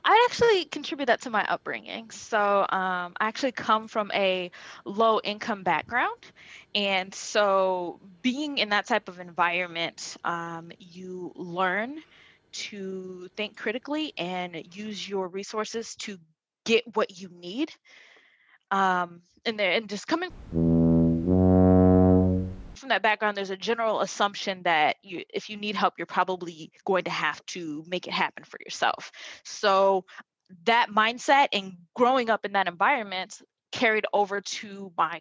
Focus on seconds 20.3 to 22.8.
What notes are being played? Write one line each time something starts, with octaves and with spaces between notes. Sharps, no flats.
E2
F#2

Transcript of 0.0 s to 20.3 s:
I actually contribute that to my upbringing. So um, I actually come from a low income background. And so being in that type of environment, um, you learn to think critically and use your resources to get what you need um, and there and just coming